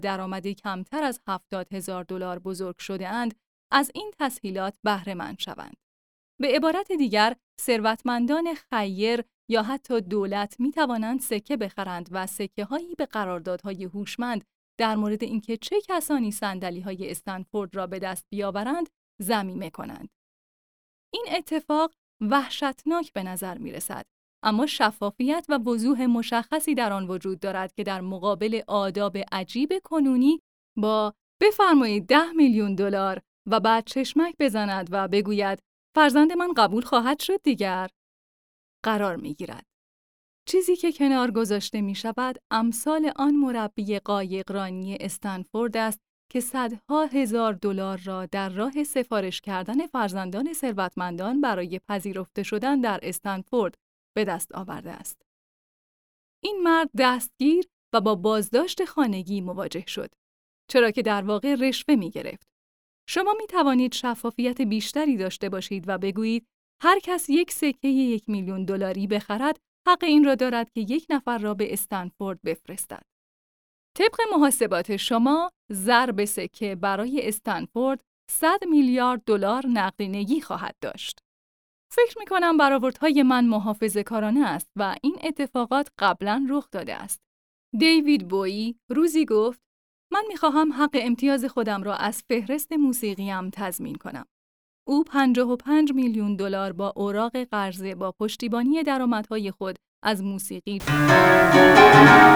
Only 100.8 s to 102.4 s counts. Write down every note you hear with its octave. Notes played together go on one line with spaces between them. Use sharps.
D3
F3 F#3 E4 C#5
F#3 D4 F#4 C#5
B3 F4 F#4 G#4 F#5 G5
D3 F#3 G#3 A#3 C#4
A#3 D#4 G#4 F#5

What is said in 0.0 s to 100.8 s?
درآمدی کمتر از 70 هزار دلار بزرگ شده اند از این تسهیلات بهره مند شوند. به عبارت دیگر، ثروتمندان خیر یا حتی دولت می توانند سکه بخرند و سکه هایی به قراردادهای هوشمند در مورد اینکه چه کسانی سندلی های استنفورد را به دست بیاورند زمیمه کنند. این اتفاق وحشتناک به نظر می رسد. اما شفافیت و وضوح مشخصی در آن وجود دارد که در مقابل آداب عجیب کنونی با بفرمایید ده میلیون دلار و بعد چشمک بزند و بگوید فرزند من قبول خواهد شد دیگر قرار می گیرد. چیزی که کنار گذاشته می شود امثال آن مربی قایقرانی استنفورد است که صدها هزار دلار را در راه سفارش کردن فرزندان ثروتمندان برای پذیرفته شدن در استنفورد به دست آورده است. این مرد دستگیر و با بازداشت خانگی مواجه شد. چرا که در واقع رشوه می گرفت. شما می توانید شفافیت بیشتری داشته باشید و بگویید هر کس یک سکه یک میلیون دلاری بخرد حق این را دارد که یک نفر را به استنفورد بفرستد. طبق محاسبات شما ضرب سکه برای استنفورد 100 میلیارد دلار نقدینگی خواهد داشت. فکر می کنم برآوردهای من محافظه کارانه است و این اتفاقات قبلا رخ داده است. دیوید بویی روزی گفت من می خواهم حق امتیاز خودم را از فهرست موسیقیم تضمین کنم. او 55 میلیون دلار با اوراق قرضه با پشتیبانی درآمدهای خود از موسیقی